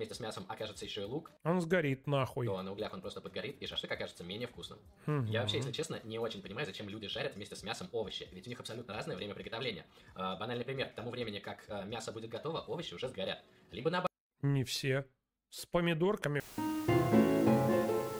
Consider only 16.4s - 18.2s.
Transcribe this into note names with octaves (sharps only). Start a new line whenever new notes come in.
D#4
E2 C3 E3 F4 F5
E3 A3 C#4 E4 F#4
F#2 C3 A3 G#5
F4 F#4 C5
A4